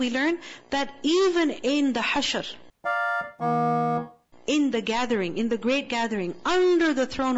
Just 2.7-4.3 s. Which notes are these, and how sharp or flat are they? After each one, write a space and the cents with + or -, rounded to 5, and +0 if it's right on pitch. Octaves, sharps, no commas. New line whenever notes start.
D5 +0 F5 +0 A#5 +0
D#3 +35 A#3 +35 C#6 +0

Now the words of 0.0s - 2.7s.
we learn that even in the hashr,